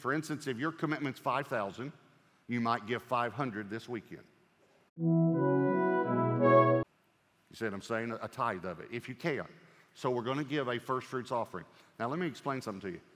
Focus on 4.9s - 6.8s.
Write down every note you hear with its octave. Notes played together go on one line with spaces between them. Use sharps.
E3 B3 E4
C#3 F#3 C#4 F#4 B4
F#3 B3 E4
B2 G#3 E4
B2 B3 E4 G#4 C#5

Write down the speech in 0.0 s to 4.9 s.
For instance, if your commitment's 5,000, you might give 500 this weekend.